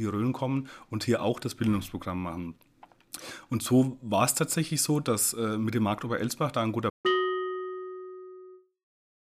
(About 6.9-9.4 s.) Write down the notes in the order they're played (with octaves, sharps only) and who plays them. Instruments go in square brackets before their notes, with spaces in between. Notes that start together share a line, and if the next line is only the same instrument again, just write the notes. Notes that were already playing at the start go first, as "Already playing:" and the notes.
[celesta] F#4 D#6 A#6 F#7 G7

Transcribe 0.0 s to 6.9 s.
die Rhön kommen und hier auch das Bildungsprogramm machen. Und so war es tatsächlich so, dass äh, mit dem Markt Oberelsbach da ein guter